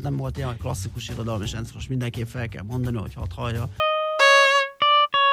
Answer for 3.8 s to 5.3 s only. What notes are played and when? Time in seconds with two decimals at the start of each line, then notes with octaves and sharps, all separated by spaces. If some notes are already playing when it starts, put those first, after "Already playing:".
Already playing: D#5
4.19 C#5
4.82 D5
5.14 C#5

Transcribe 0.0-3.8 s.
nem volt ilyen klasszikus irodalmi, és most mindenképp fel kell mondani, hogy hadd hallja.